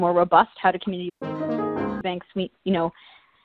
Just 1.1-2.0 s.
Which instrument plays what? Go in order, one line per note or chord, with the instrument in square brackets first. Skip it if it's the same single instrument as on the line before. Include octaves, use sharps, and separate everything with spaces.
[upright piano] D#3 [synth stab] C4
[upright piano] D#4
[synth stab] A#3
[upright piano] G#4
[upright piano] C#2 [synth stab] C4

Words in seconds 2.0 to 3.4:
banks you know